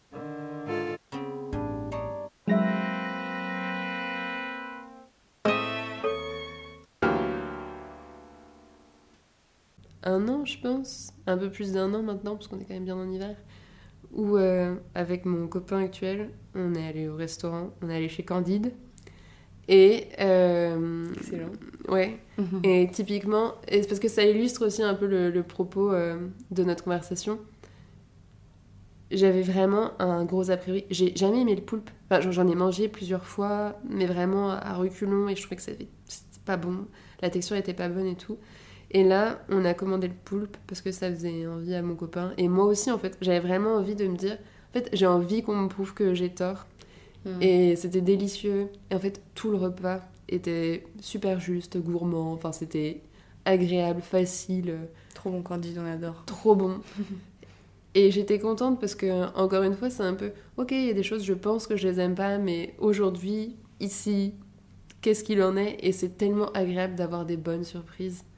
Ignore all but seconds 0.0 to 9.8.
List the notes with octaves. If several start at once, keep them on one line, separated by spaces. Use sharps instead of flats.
D3 D#3
G#2 F4 A4
C#3 B3 C4
A1 G2 D4 G#5
D4 D#4 C#5 D5
F#3 G#3 A#3 C4 B4 E5 A#6
A2 G#3 A3 C4 D#5 E5
D#2 A4 C#5 C#6
D2 E3 F#3 A#3 G4 F6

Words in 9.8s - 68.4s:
un an, je pense, un peu plus d'un an maintenant, parce qu'on est quand même bien en hiver, où euh, avec mon copain actuel, on est allé au restaurant, on est allé chez Candide. Et. euh, Excellent. Ouais. Et typiquement, et parce que ça illustre aussi un peu le, le propos euh, de notre conversation. J'avais vraiment un gros a priori. J'ai jamais aimé le poulpe. Enfin, j'en- ai mangé plusieurs fois, mais vraiment à reculons, et je trouvais que c'était pas bon. La texture était pas bonne et tout. Et là, on a commandé le poulpe parce que ça faisait envie à mon copain. Et moi aussi, en fait, j'avais vraiment envie de me dire. En fait, j'ai envie qu'on me prouve que j'ai tort. Mhm. Et c'était délicieux. Et en fait, tout le repas était super juste, gourmand. Enfin, c'était agréable, facile, Trop bon candide, on adore. trop bon. Et j'étais contente parce que, encore une fois, c'est un peu. Ok, il y a des choses, je pense que je les aime pas, mais aujourd'hui, ici, qu'est-ce qu'il en est? Et c'est tellement agréable d'avoir des bonnes surprises.